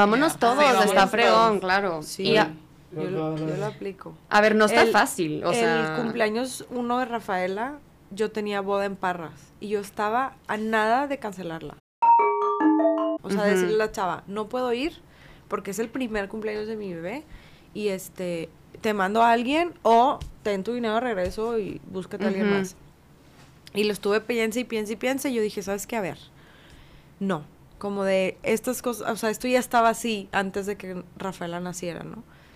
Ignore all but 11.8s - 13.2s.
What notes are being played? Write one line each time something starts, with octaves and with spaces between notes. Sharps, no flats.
A#5
G#4
D6
D#4
E5
C6